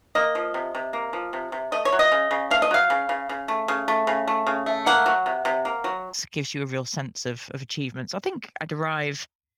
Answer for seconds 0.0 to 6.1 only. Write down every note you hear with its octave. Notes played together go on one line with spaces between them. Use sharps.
A#3 D#5
F3
C3
C3
A#3
F3
C3
C3
A3 D#5
C#5
F#3
D#5
C#3
C#3
A3 F5
D#5
F#3 F5
C#3
C#3
C#3
A3
C#3
A3
C#3
A3
C#3
A3
A#3 F#5
F#3
C3
C3
A#3
F#3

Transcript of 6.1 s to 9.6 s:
gives you a real sense of of achievements. I think I derive